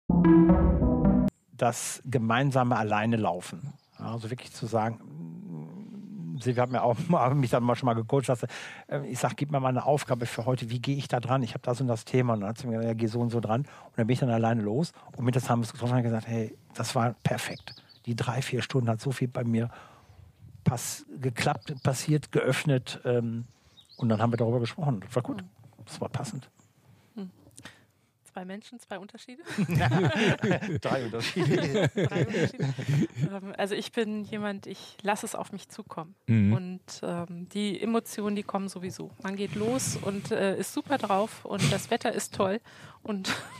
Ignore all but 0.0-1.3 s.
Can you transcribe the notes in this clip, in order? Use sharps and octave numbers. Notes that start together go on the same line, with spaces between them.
C2 E3 F3
E4
G#1 D2 F#3
A1
B1 D#3 B3
G3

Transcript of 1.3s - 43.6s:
das gemeinsame alleine laufen. Also wirklich zu sagen, Silvia hat mir auch mal, mich dann mal schon mal gecoacht, dass, äh, ich sag, gib mir mal eine Aufgabe für heute, wie gehe ich da dran? Ich habe da so das Thema und dann hat sie mir gesagt, ja, geh so und so dran und dann bin ich dann alleine los und mittags haben wir es getroffen und gesagt, hey, das war perfekt. Die drei, vier Stunden hat so viel bei mir pass geklappt, passiert, geöffnet ähm, und dann haben wir darüber gesprochen. Das war gut. Das war passend. Zwei Menschen, zwei Unterschiede. Drei Unterschiede. Drei Unterschiede. Ähm, Also ich bin jemand, ich lasse es auf mich zukommen. Mhm. Und ähm, die Emotionen, die kommen sowieso. Man geht los und äh, ist super drauf und das Wetter ist toll. Und